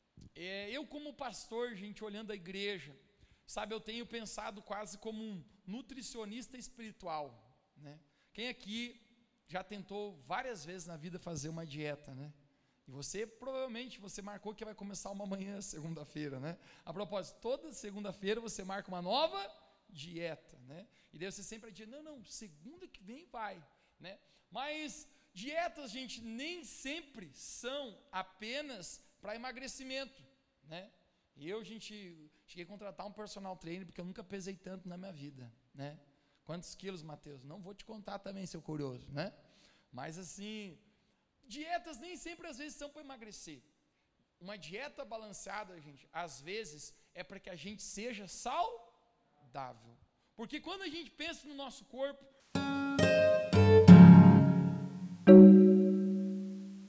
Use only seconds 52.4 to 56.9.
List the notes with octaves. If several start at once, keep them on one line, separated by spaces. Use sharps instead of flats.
C#4
C5 D#5
G2 A4
G#2 C#3 F3 F#3 D#4
G3 D#4 F#4 C#5